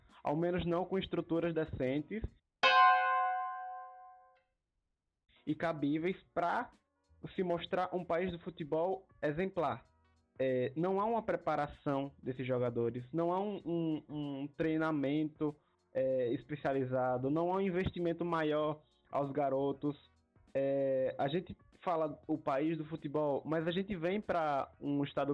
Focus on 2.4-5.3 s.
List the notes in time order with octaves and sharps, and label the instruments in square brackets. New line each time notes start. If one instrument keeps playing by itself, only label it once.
[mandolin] C5 F#5 G#5